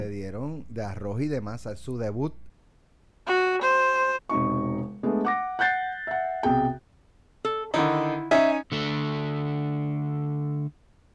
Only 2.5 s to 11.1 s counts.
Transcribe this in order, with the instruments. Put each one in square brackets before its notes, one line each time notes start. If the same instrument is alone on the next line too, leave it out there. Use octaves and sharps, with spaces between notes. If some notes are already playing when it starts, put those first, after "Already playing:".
[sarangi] F#4
C5
[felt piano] E1 C3 D#4 C#6
G#3 A3 B3 D4
F#5 D6 A#6
F#5 F#6 G6 A6 C7
E5 F#5
B1 C3 G#4 G5
[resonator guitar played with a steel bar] A4
[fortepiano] D3 D#3 D#4 [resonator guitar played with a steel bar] E4
[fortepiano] C#4 D#4 G#5 [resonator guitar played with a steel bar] E5
[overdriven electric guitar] D3 A3